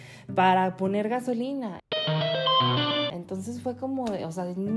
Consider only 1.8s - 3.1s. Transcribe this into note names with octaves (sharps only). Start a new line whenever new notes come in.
D#5
D#3
E5
C5
C6
B2
D4
D5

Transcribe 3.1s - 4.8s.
Entonces fue como de, o sea,